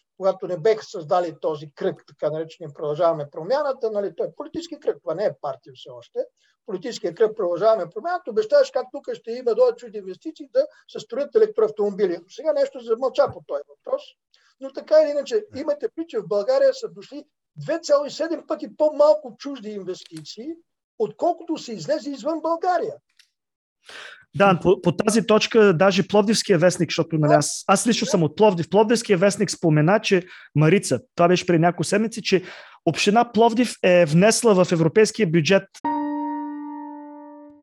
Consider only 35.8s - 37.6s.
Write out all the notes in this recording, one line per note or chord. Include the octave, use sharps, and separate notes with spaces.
D4 A#5